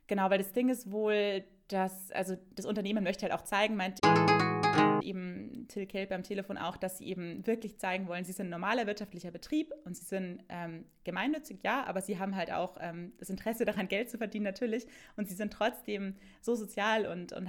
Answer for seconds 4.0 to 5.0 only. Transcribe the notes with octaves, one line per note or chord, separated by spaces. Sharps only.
A2 E3 G#3 G#4
A4
G#4
F#4
G#4
C3 D#3 G#3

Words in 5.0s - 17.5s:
eben Till Kelp am Telefon auch, dass sie eben wirklich zeigen wollen, sie sind ein normaler wirtschaftlicher Betrieb und sie sind ähm, gemeinnützig, ja, aber sie haben halt auch ähm, das Interesse daran, Geld zu verdienen natürlich und sie sind trotzdem so sozial und, und